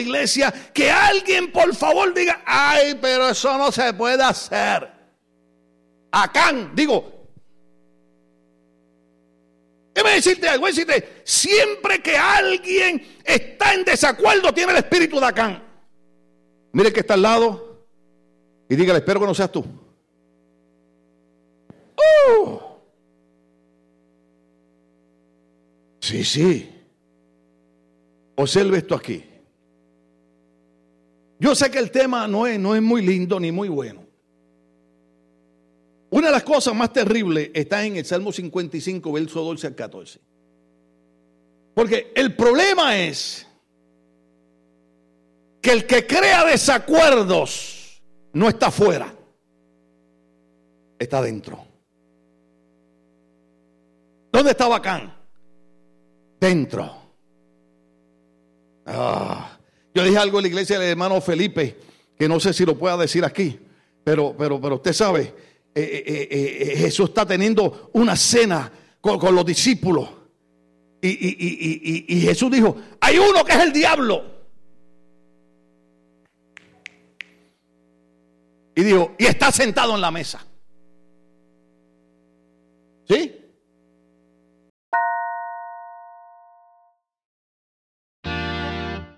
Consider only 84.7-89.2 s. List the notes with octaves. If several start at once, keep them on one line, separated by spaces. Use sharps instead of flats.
F5 A#5 C6 F#6 A#6
E2 G3 A#3 D4 F4